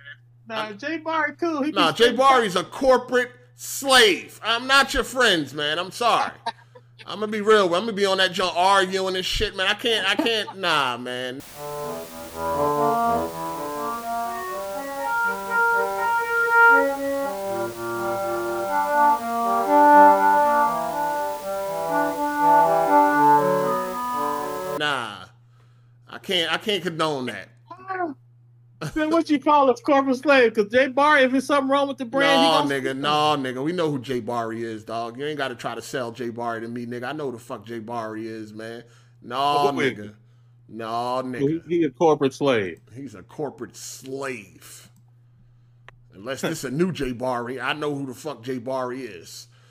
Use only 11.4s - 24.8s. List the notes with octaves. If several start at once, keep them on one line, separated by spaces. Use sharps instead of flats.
D3
E2
E2
E2
D3
A#3
E2
E2
D3
A#3
A#3
F#4
G3
C#4
A#4
G3
A#4
G3
A#4
A#4
A#4
C#4
C#4
G3
A#2
A#2
G3
A#2
G3
D4
A#3
A#3
G3
D4
G3
D4
A#3
E3
D4
G3
G3
E3
D4
D4
E3
G3
D4
D3
F#3
B3
B3
D3
F#3
D3